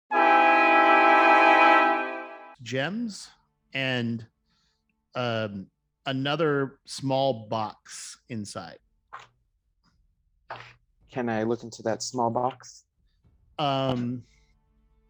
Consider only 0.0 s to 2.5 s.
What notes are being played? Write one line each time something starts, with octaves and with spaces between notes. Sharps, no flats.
C4 D#4 E4 G4 A4 G#5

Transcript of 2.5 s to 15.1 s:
gems and um, another small box inside. Can I look into that small box? Um,